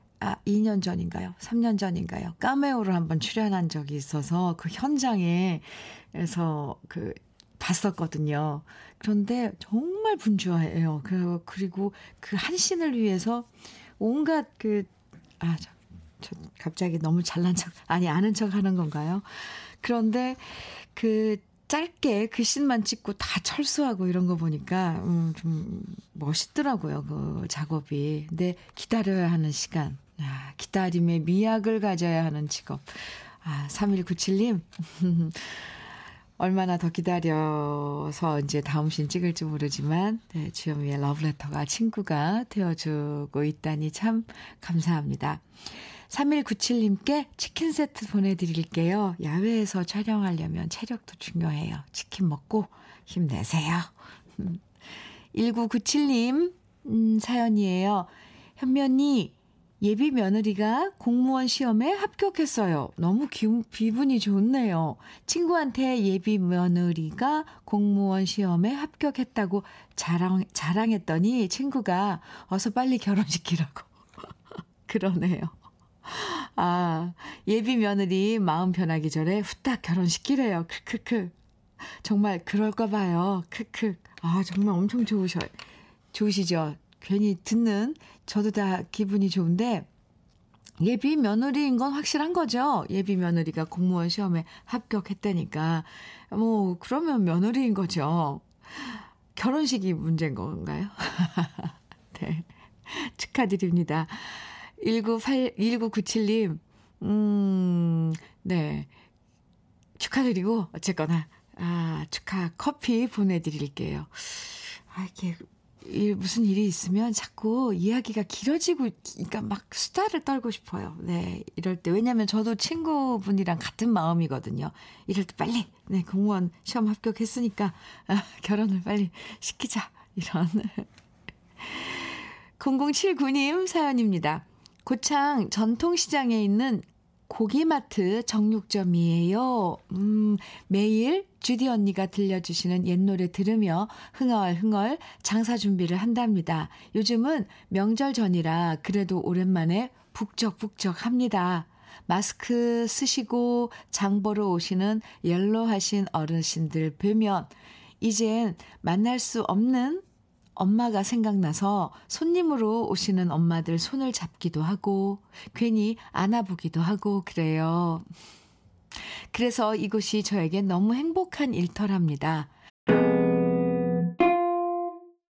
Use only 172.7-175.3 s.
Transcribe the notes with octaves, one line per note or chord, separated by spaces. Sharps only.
F2 C3 G#3 B3
F4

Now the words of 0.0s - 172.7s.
아, 2년 전인가요? 3년 전인가요? 까메오를 한번 출연한 적이 있어서 그 현장에서 그 봤었거든요. 그런데 정말 분주해요. 그, 그리고 그 한 씬을 위해서 온갖 그, 아, 저, 저 갑자기 너무 잘난 척, 아니, 아는 척 하는 건가요? 그런데 그 짧게 그 씬만 찍고 다 철수하고 이런 거 보니까, 음, 좀 멋있더라고요. 그 작업이. 근데 기다려야 하는 시간. 아, 기다림의 미학을 가져야 하는 직업. 아, 3197님. 얼마나 더 기다려서 이제 다음 신 찍을지 모르지만, 네, 주현미의 러브레터가 친구가 되어주고 있다니 참 감사합니다. 3197님께 치킨 세트 보내드릴게요. 야외에서 촬영하려면 체력도 중요해요. 치킨 먹고 힘내세요. 1997님, 음, 사연이에요. 현면이 예비 며느리가 공무원 시험에 합격했어요. 너무 기, 기분이 좋네요. 친구한테 예비 며느리가 공무원 시험에 합격했다고 자랑, 자랑했더니 친구가 어서 빨리 결혼시키라고. 그러네요. 아, 예비 며느리 마음 변하기 전에 후딱 결혼시키래요. 크크크. 정말 그럴까 봐요. 크크. 아, 정말 엄청 좋으셔. 좋으시죠? 괜히 듣는 저도 다 기분이 좋은데 예비 며느리인 건 확실한 거죠. 예비 며느리가 공무원 시험에 합격했다니까. 뭐, 그러면 며느리인 거죠. 결혼식이 문제인 건가요? 네. 축하드립니다. 198, 1997님, 음, 네. 축하드리고, 어쨌거나, 아, 축하 커피 보내 드릴게요. 아, 이게, 일, 무슨 일이 있으면 자꾸 이야기가 길어지고, 그러니까 막 수다를 떨고 싶어요. 네, 이럴 때. 왜냐면 저도 친구분이랑 같은 마음이거든요. 이럴 때 빨리, 네, 공무원 시험 합격했으니까, 아, 결혼을 빨리 시키자. 이런. 0079님 사연입니다. 고창 전통시장에 있는 고기마트 정육점이에요. 음, 매일 주디 언니가 들려주시는 옛 노래 들으며 흥얼흥얼 장사 준비를 한답니다. 요즘은 명절 전이라 그래도 오랜만에 북적북적 합니다. 마스크 쓰시고 장 보러 오시는 옐로 하신 어르신들 뵈면 이젠 만날 수 없는 엄마가 생각나서 손님으로 오시는 엄마들 손을 잡기도 하고 괜히 안아보기도 하고 그래요. 그래서 이곳이 저에게 너무 행복한 일터랍니다.